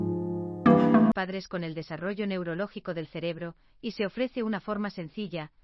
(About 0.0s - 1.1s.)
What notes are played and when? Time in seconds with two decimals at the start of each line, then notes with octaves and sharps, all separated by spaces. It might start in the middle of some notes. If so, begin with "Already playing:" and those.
Already playing: G#2 F3 G#3
0.66 E3 G3 A#3 B3 D4
0.94 A3